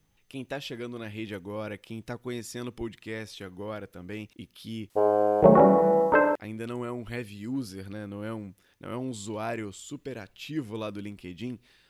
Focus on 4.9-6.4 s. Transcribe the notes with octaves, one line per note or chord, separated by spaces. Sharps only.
G#2
D2 D#3 F#3 A3
E3 G3 C#4 F#4
D4 D#4 A4 C5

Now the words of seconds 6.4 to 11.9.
ainda não é um heavy user, né? não, é um, não é um usuário super ativo lá do LinkedIn,